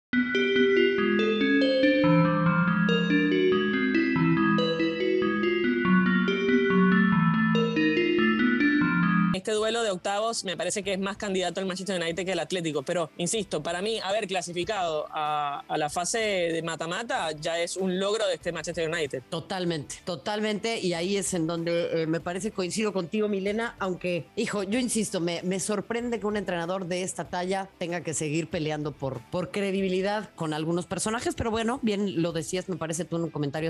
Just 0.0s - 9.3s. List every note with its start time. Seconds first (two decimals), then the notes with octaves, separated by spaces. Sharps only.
0.13 B3
0.35 G4
0.56 B3
0.77 F4
0.98 G#3
1.19 A4
1.41 C#4
1.61 C5
1.83 D4
2.04 E3
2.25 G3
2.46 F3
2.68 G#3
2.89 A#4
3.10 D4
3.32 F#4
3.52 G#3
3.73 C4
3.94 E4
4.16 E3
4.37 G#3
4.58 B4
4.79 E4
5.00 F#4
5.22 G#3
5.43 F4
5.64 B3
5.85 F#3
6.06 A#3
6.28 G4
6.49 B3
6.70 F#3
6.92 A3
7.12 E3
7.34 A3
7.55 A#4
7.76 D#4
7.97 F4
8.18 A3
8.39 B3
8.60 D4
8.81 F3
9.03 G#3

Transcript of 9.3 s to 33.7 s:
este duelo de octavos me parece que es más candidato el Manchester United que el Atlético. Pero insisto, para mí haber clasificado a, la fase de mata-mata ya es un logro de este Manchester United. Totalmente, totalmente. Y ahí es en donde eh, me parece coincido contigo, Milena, aunque, hijo, yo insisto, me, me, sorprende que un entrenador de esta talla tenga que seguir peleando por, por credibilidad con algunos personajes, pero bueno, bien lo decías, me parece tú en un comentario